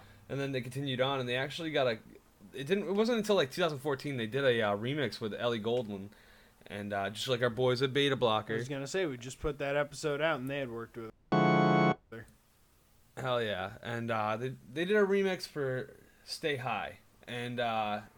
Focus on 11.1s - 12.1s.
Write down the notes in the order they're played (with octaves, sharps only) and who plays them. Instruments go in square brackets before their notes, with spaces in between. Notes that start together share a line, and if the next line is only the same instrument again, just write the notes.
[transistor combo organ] D3 F3 G#3 E4 F#5 C#6